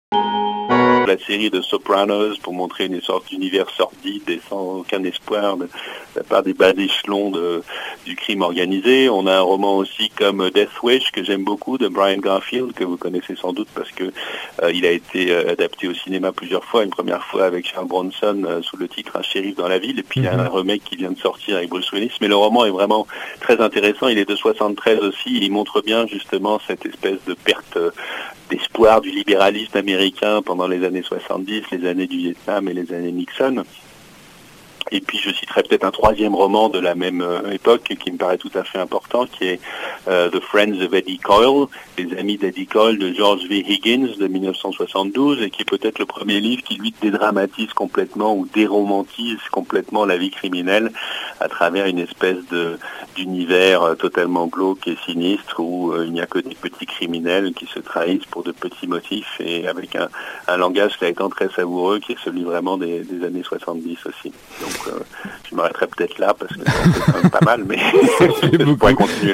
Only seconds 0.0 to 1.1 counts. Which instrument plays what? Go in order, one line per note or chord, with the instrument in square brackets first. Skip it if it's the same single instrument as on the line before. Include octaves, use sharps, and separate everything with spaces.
[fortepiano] G#3 [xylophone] G#5 A#5 G7
[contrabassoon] B2 [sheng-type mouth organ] A#4 F#5 B5 [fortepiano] B4 C#5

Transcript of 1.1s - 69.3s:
la série de Sopranos pour montrer une sorte d'univers sordide et sans aucun espoir de, la part des bas échelons de, du crime organisé. On a un roman aussi comme Death Wish que j'aime beaucoup de Brian Garfield que vous connaissez sans doute parce que euh, il a été euh, adapté au cinéma plusieurs fois. Une première fois avec Charles Bronson euh, sous le titre Un shérif dans la ville et puis il y a un mhm. remake qui vient de sortir avec Bruce Willis. Mais le roman est vraiment très intéressant. Il est de 73 aussi. Il montre bien justement cette espèce de perte d'espoir du libéralisme américain pendant les années 70, les années du Vietnam et les années Nixon. Et puis je citerai peut-être un troisième roman de la même euh, époque qui me paraît tout à fait important, qui est euh, The Friends of Eddie Coyle, Les Amis d'Eddie Coyle de George V. Higgins de 1972, et qui est peut-être le premier livre qui lui dédramatise complètement ou déromantise complètement la vie criminelle à travers une espèce d'univers euh, totalement glauque et sinistre où il n'y a que des petits criminels qui se trahissent pour de petits motifs et avec un, langage a été très savoureux qui est celui vraiment des, années 70 aussi. Euh, je m'arrêterai peut-être là parce que c'est quand même pas mal, mais je pourrais continuer